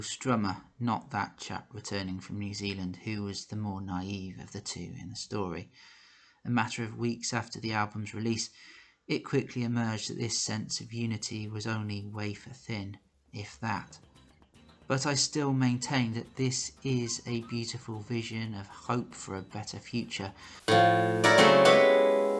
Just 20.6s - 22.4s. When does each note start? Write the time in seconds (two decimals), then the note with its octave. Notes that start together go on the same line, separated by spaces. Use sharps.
20.68 A2 F3
21.24 E4 F#4 A#4 C#5 D5
21.38 C#3 F#3 A3 C4 C#4
21.65 G#3 B3 E4 G4 B4 C#5